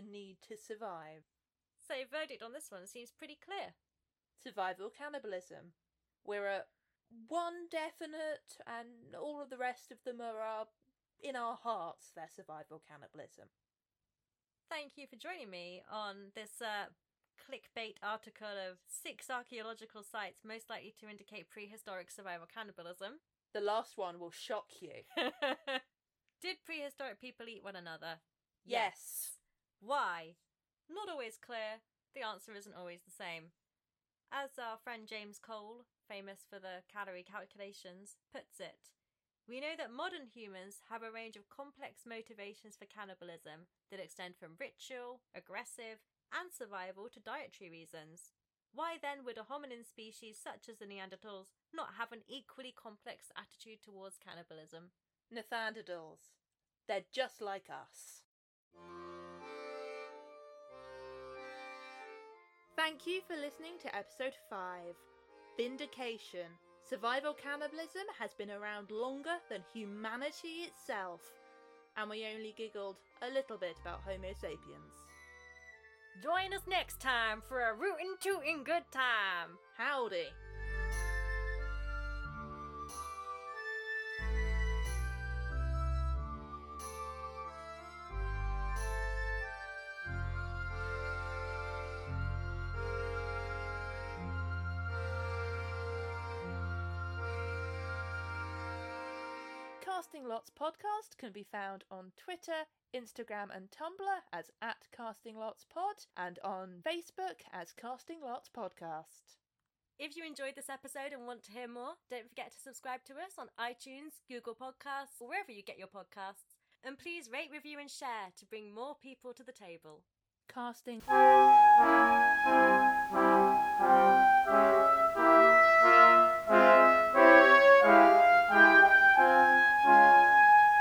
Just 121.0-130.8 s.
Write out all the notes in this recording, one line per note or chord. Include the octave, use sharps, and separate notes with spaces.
C4 G4 G#5
A#3 C#4 E4 G#5
G3 C4 E4
G3 C4 E4 G4 G#5
G3 C4 F4 G5
G#3 C#4 G4 E5
A#3 E4 G4 E5
A#3 F4
G#3 C4 F4 E5
C4 E4 G4 C#5
G#3 E4 G4 F5
G#3 E4 G4 G5
G5
C4 F4 G#5
G#3 C#4 F4